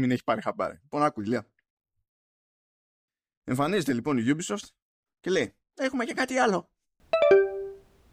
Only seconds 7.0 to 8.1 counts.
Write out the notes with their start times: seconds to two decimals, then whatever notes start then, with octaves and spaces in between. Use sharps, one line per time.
7.13 E5
7.22 D5
7.31 G4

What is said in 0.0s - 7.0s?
μην έχει πάρει χαμπάρι. Λοιπόν, άκου, Ηλία. Εμφανίζεται λοιπόν η Ubisoft και λέει, έχουμε και κάτι άλλο.